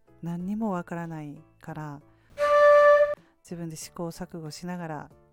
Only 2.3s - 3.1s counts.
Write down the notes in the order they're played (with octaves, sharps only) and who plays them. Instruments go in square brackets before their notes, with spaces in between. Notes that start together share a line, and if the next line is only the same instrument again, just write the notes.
[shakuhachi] D5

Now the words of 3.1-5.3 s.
自分で試行錯誤しながら